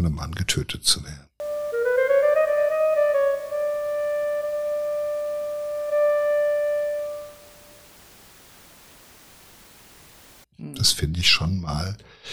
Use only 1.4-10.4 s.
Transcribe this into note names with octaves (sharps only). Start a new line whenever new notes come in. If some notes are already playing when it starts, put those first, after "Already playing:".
Already playing: D5
A#4
B4
C5
C#5
D5
D#5
D5
D#5
D5
C#5
D5
D5
D5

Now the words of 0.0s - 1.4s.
einem Mann getötet zu werden.